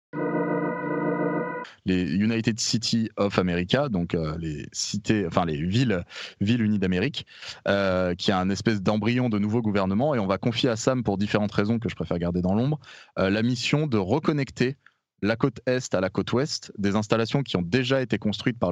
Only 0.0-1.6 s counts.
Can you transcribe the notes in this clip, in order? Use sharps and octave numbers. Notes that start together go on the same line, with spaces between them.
D3 F3 A#3 D#4 B4
D3 F3 A#3 D#4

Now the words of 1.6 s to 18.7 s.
les United City of America, donc euh, les cités, enfin les villes, villes unies d'Amérique, euh, qui a un espèce d'embryon de nouveau gouvernement et on va confier à Sam pour différentes raisons que je préfère garder dans l'ombre euh, la mission de reconnecter la côte est à la côte ouest, des installations qui ont déjà été construites par